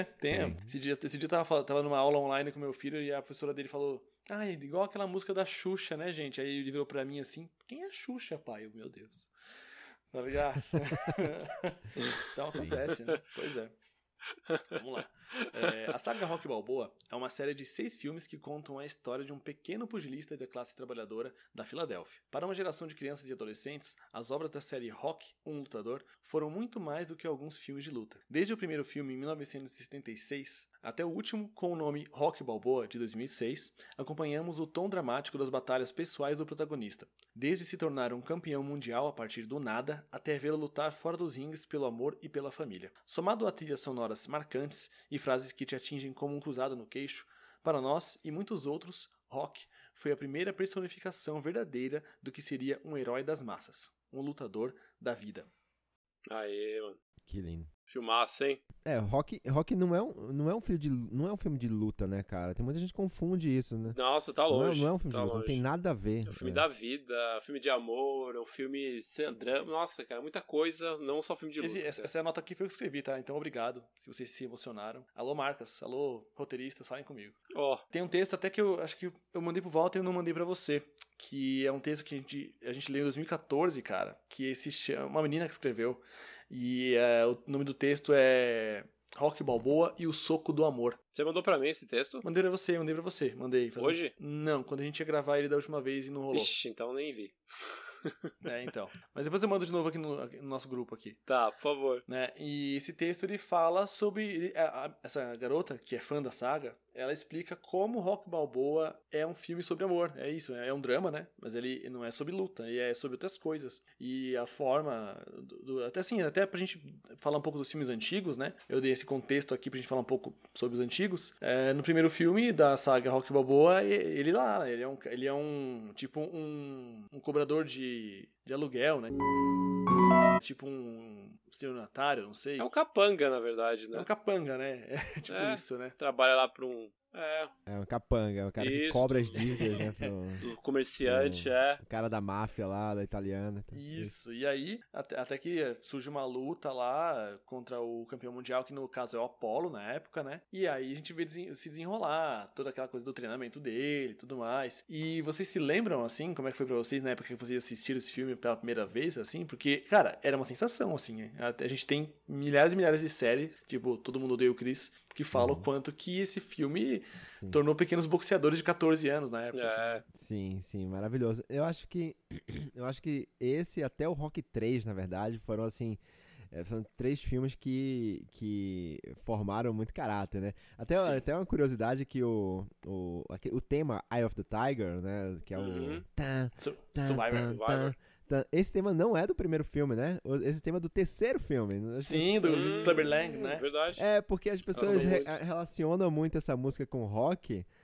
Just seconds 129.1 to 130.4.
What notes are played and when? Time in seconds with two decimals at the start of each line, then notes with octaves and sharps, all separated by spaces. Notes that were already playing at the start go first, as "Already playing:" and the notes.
Already playing: A1 A2 F#3 C#4 G#4
129.20 B5
129.87 D#2 C#3 F#3 B3 F#4 C#6
129.98 B5
130.11 E5
130.22 D#5